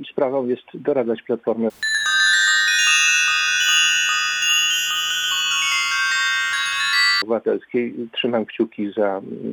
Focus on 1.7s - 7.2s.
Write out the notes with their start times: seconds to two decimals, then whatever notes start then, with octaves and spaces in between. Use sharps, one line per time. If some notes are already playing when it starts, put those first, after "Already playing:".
1.83 A6
1.95 G#6
2.06 D#6 G6
2.20 A6
2.26 F#6
2.33 A#6
2.47 D#6 A#6
2.67 F#6 D#7
2.79 F7
2.87 D#6 E7
3.08 F#6
3.28 D#6
3.48 F#6
3.60 F#7
3.68 D#6 F7
3.89 F#6
4.09 D#6
4.30 F#6
4.42 F7
4.49 D#6 F#7
4.70 F#6 G7
4.90 D#6 F#7
5.10 F#6 G7
5.24 G7
5.31 C#6 F#7
5.51 F6 F7
5.62 C#7
5.72 C#6 C7
5.91 F6 G6
6.11 C#6 A#6
6.32 F6
6.52 C#6 G#6
6.66 G#6
6.73 F6
6.80 A6
6.93 D6 B6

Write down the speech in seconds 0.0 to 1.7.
i sprawą jest doradzać Platformie